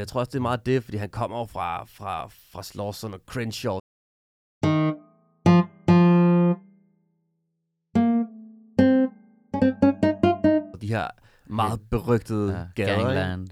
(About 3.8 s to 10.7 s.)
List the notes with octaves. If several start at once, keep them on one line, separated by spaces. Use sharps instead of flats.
D#3
F3
F3
A#3
C4
C#4
C4
C#4
D#4
F4
D#4